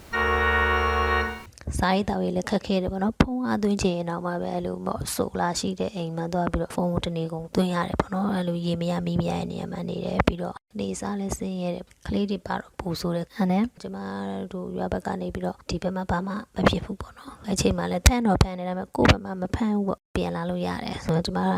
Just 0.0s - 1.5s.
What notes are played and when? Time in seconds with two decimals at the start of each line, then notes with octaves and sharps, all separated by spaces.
0.13 D2 F#4 A#4 F6 A#6